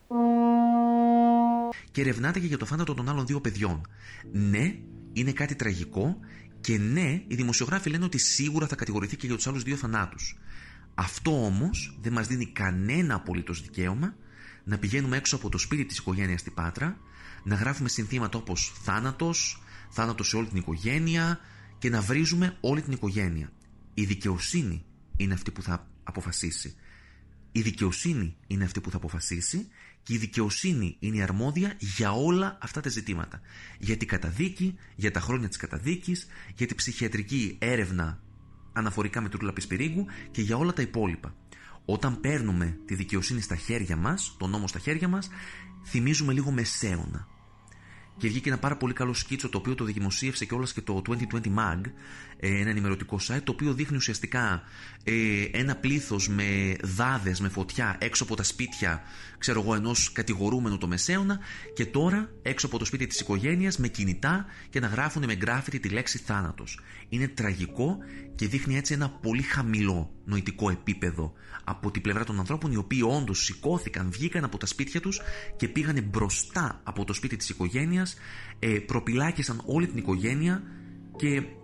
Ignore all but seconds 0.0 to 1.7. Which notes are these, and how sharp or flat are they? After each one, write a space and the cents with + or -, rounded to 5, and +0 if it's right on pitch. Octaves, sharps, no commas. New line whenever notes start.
A#3 +20